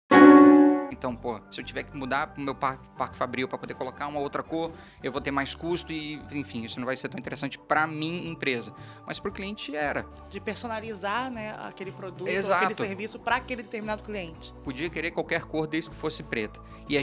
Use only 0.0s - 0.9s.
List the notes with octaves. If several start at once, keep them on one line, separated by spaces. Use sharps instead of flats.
C#4 D4 F#4 G#5